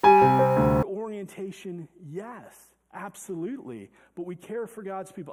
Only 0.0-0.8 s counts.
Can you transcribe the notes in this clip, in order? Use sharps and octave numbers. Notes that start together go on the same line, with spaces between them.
G3 G#5
C3
C4
D2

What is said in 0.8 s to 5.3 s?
orientation, yes, absolutely, but we care for God's people.